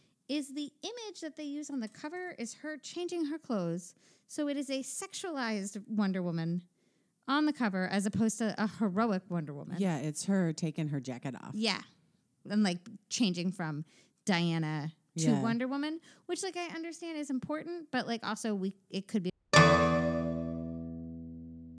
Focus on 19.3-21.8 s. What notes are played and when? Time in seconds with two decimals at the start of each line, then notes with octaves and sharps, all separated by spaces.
19.53 E2 D5